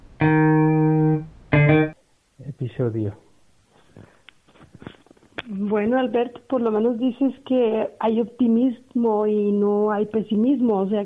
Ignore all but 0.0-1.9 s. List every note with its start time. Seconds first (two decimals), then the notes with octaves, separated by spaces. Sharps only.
0.21 D#3
1.53 D3
1.69 D#3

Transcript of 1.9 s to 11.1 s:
episodio. Bueno, Albert, por lo menos dices que hay optimismo y no hay pesimismo, o sea,